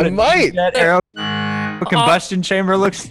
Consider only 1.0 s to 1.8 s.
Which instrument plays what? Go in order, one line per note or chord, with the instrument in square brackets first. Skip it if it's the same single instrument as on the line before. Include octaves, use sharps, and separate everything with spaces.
[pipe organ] G#2 D#3 F#6